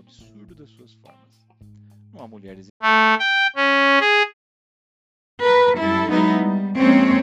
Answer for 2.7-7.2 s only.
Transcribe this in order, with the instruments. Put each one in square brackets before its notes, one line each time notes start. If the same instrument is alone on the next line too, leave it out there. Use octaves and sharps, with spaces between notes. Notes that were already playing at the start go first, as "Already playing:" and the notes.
[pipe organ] A3
G5
C#4
G#4
[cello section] A#4 B4
F#2 G3 E4 A4
F#3 G#3 B3 D#4 E4
G3
F2 G#3 A#3 C4 C#4 C#5